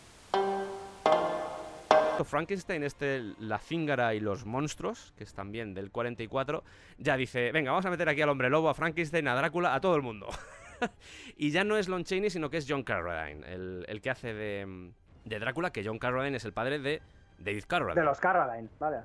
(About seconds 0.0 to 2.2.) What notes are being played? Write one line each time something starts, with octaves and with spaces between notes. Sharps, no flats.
G3
D#3
F3
D#3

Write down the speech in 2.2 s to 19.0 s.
of Frankenstein, este La Cíngara y los monstruos, que es también del 44, ya dice, venga, vamos a meter aquí al hombre lobo, a Frankenstein, a Drácula, a todo el mundo. y ya no es Lon Chaney, sino que es John Carradine, el, el que hace de, de Drácula, que John Carradine es el padre de David Carradine. De los Carradine, ¿vale?